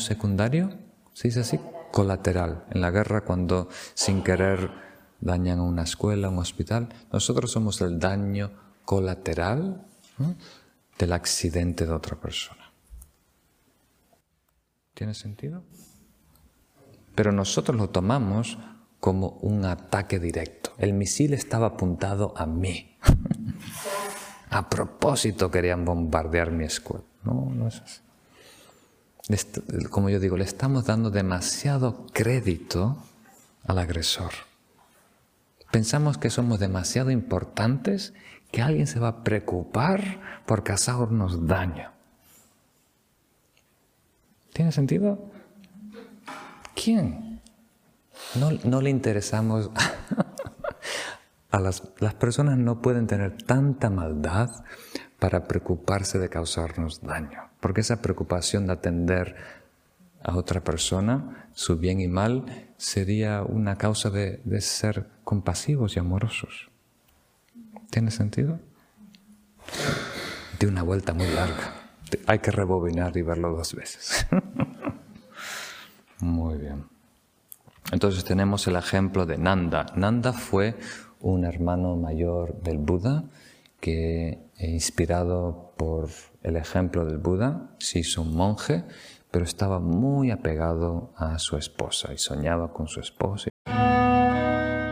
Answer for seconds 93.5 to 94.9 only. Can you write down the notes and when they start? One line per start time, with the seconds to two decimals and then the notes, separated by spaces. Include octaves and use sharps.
93.67 D2 A2 B3
94.33 D#4